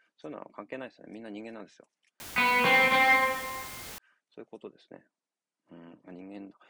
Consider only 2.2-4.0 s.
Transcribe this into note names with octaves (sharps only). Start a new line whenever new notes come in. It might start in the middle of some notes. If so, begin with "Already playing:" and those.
B3
C4
C4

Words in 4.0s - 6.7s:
そういうことですね。うん、人間だ。